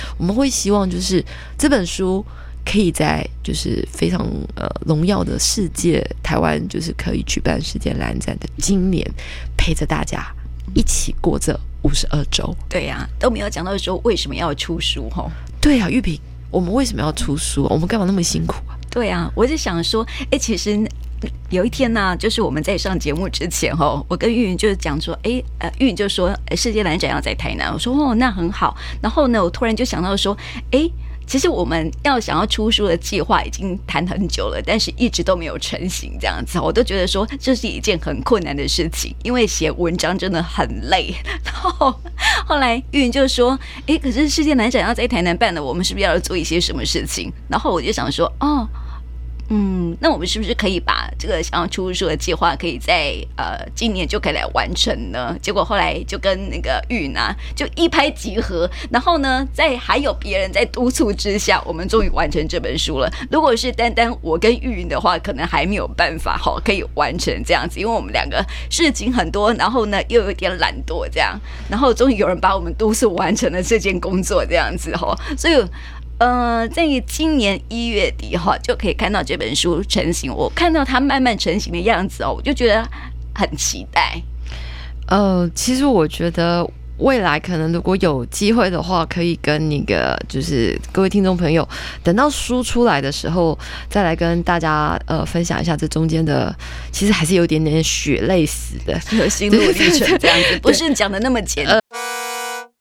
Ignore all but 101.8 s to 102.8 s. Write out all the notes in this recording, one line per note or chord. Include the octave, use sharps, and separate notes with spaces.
A#3 B4 F#5